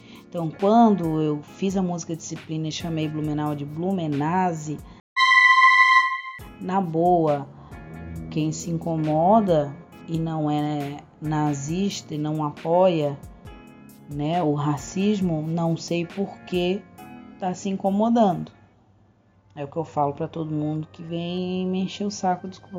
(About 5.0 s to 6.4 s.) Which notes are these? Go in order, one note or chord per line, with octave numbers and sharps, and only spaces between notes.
C6 B6